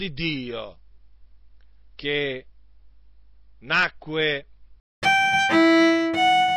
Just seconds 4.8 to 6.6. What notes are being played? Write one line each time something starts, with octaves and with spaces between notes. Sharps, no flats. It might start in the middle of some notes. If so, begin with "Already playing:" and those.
G5
E4
F#5